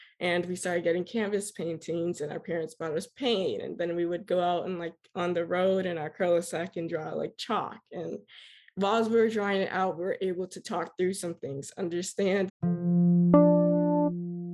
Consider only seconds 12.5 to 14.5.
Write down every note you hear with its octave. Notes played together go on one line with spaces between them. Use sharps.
F3
D4